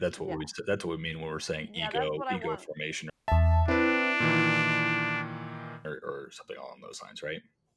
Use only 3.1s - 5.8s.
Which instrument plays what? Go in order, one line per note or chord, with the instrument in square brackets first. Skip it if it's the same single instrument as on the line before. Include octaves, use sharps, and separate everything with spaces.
[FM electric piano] E2 A5 [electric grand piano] E5
[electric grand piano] C4 B4 [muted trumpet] D4 [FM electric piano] E4
[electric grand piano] A#2 D#3 E3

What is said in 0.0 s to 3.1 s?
That's what Yeah. we that's what we mean when we're saying Yeah, ego that's what I ego formation